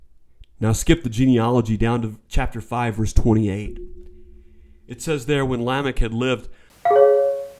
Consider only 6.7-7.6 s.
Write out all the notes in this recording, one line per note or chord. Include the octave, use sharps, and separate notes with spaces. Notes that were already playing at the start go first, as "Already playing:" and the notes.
F5
G#4
C#5